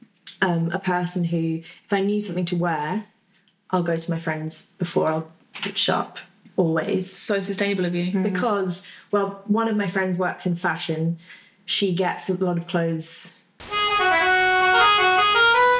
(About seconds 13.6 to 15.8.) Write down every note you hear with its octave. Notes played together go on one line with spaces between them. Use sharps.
G#4
G#4
F#4
E4
F#4
F#4
A#4
G#4
F#4
G#4
A#4
B4